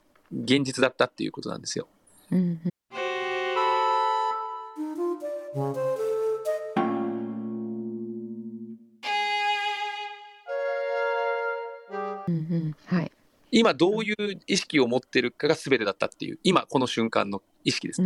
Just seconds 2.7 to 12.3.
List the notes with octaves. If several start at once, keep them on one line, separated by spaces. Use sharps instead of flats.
F#4 G4 C5
A4 B5
D#4
F4
D5
C#3
C5
A4
D#5
A#2 A3 C#4 F4 G5
G#4
A#4 C#5 F5
G3 G4 G#4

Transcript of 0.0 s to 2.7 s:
現実だったっていうことなんですよ。うん。うん。